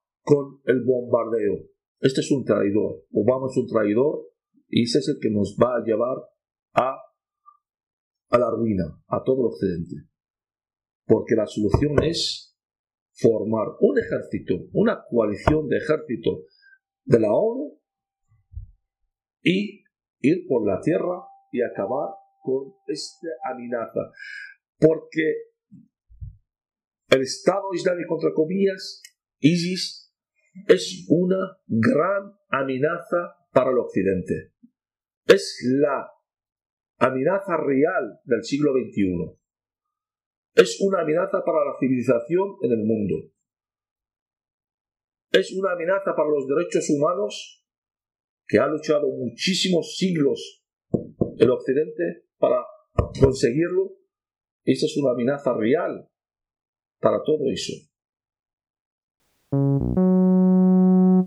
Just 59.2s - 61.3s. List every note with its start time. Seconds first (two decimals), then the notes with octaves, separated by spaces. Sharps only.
59.52 C#3
59.80 B1
59.97 F#3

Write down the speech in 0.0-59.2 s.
con el bombardeo. Este es un traidor. Obama es un traidor y ese es el que nos va a llevar a, a la ruina, a todo el occidente. Porque la solución es formar un ejército, una coalición de ejército de la ONU y ir por la tierra y acabar con esta amenaza. Porque el Estado Islámico, entre comillas, ISIS, es una gran amenaza para el Occidente. Es la amenaza real del siglo XXI es una amenaza para la civilización en el mundo. Es una amenaza para los derechos humanos que ha luchado muchísimos siglos el Occidente para conseguirlo. Esa es una amenaza real para todo eso.